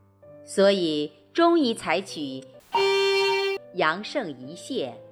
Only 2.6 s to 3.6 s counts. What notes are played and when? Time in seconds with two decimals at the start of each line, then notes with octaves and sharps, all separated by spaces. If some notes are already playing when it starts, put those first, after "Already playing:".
2.75 G4 A#5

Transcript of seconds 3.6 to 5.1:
阳盛宜泻。